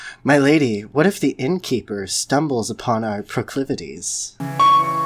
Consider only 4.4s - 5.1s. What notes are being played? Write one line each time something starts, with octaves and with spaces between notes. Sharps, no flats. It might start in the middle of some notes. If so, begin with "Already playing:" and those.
Already playing: C#3 E3
C#6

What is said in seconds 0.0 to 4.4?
My lady, what if the innkeeper stumbles upon our proclivities?